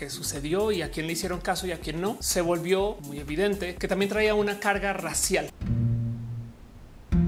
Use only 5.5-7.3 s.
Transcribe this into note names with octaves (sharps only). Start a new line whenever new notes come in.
G#2
A#2
F3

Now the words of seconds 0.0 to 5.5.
que sucedió y a quién le hicieron caso y a quién no, se volvió muy evidente que también traía una carga racial.